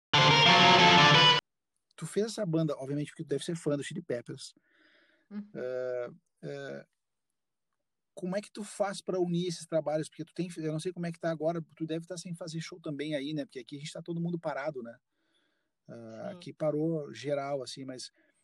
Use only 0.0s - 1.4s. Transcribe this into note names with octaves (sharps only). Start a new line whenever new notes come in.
D3 C5
A#4
F3 F#3
F3 A4
D3
B4